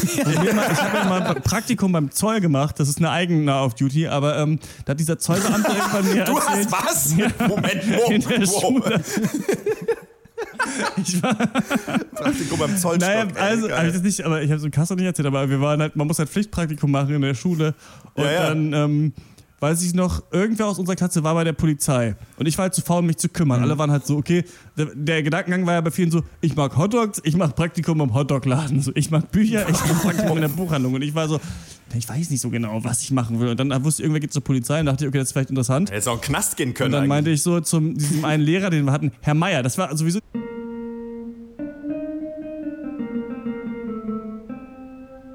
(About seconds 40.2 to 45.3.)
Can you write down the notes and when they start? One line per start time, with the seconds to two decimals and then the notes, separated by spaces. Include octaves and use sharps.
40.35 A#3
41.59 D4
41.90 D#4
42.21 D#4
42.42 D#4
42.63 D4
42.84 C4
42.99 A#3
43.15 A#3
43.30 C4
43.46 A#3
43.67 A#3
43.88 A3
44.08 A3
44.49 C4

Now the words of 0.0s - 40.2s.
Mir mal, ich habe ja mal ein Praktikum beim Zoll gemacht, das ist eine eigene auf Duty, aber ähm, da hat dieser Zollbeamte irgendwann mir Du erzählt, hast was? Moment, wow, in der wow. Schule. Ich war, Praktikum beim Zollstock. naja, also habe ich das nicht, aber ich habe so Kasse nicht erzählt, aber wir waren halt, man muss halt Pflichtpraktikum machen in der Schule und Ja, ja. dann ähm, weiß ich noch, irgendwer aus unserer Klasse war bei der Polizei und ich war halt zu faul, mich zu kümmern. Alle waren halt so, okay, der, der Gedankengang war ja bei vielen so, ich mag Hotdogs, ich mache Praktikum im Hotdogladen, so, ich mag Bücher, ich mache Praktikum in der Buchhandlung. Und ich war so, ich weiß nicht so genau, was ich machen will. Und dann wusste ich, irgendwer geht zur Polizei und dachte ich, okay, das ist vielleicht interessant. Hätte auch in den Knast gehen können. Und dann eigentlich. meinte ich so zum diesem einen Lehrer, den wir hatten, Herr Meier, das war sowieso